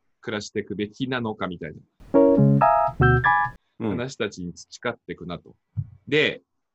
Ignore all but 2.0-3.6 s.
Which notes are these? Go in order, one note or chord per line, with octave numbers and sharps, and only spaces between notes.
C#4 E4 A#4 C#5
C#3 G#3 C#4
E5 F5 G#5 A#5 D#6 E6
D2 B2 F#4 E6 G6
G#5 B5 D6 G#6 A6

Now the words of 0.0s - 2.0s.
暮らしていくべきなのかみたいな